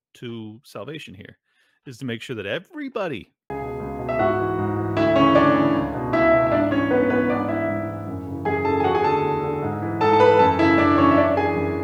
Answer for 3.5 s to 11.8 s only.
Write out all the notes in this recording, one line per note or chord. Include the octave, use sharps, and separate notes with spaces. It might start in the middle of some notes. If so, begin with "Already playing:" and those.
Already playing: C#2 G#4 G#5
B2
C#2
B2
E5
G#2 F#4 F#5
E3
G#2
E3
D2 E4 E5
C#3 E3 C#4 C#5
D2 D4 D5
C#3 E3
C#2
B2
C#2 E4 E5
B2
E5
G#2 D4 D5
E3 C#4 C#5
G#2 B3 B4
E3 B3 B4
G#2 D4 D5
E3 E4 E5
G#2
E3
F#2
C#3 E3
F#2 G#4 G#5
C#3 E3 A4 A5
G#5
E2 F#4 F#5
G#4 G#5
D3 A4 A5
E2
D3
G#2
E3
G#2 A4 A5
A5
E3 B4 B5
F#2 A4 A5
C#3 E3 E4 E5
F#2 D4 D5
C#3 E3 C#4 C#5
E5
F#2 D4 D5
E3 G#4 G#5
F#2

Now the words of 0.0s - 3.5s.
to salvation here is to make sure that everybody,